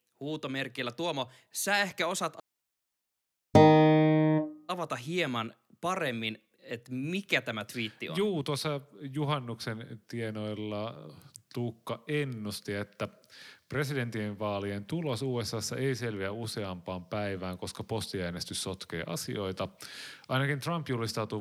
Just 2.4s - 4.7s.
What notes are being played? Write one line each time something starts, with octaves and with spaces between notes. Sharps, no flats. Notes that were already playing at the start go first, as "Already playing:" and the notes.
D#3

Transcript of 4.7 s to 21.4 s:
avata hieman paremmin, että mikä tämä twiitti on. Juu, tuossa juhannuksen tienoilla Tuukka ennusti, että presidentinvaalien tulos USAssa ei selviä useampaan päivään, koska postiäänestys sotkee asioita. Ainakin Trump julistautuu